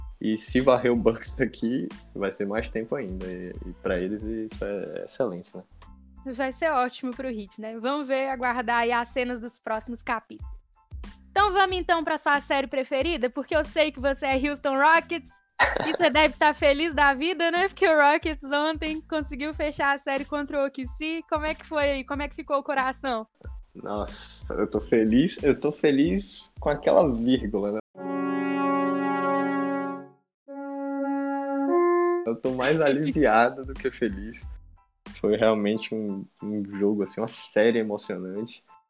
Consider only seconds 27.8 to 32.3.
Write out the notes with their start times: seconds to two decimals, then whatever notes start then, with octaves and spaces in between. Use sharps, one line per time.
27.98 C#3 F#3 G3 C#4
30.49 C#4
31.00 C#4
31.68 F4